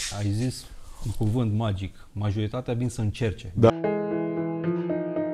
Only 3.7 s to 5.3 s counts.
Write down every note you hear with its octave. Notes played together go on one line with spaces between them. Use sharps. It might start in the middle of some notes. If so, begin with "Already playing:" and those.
Already playing: E3
G#3
E3
E3
F3
D#4
D#4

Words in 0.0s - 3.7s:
Ai zis un cuvânt magic. Majoritatea vin să încerce da.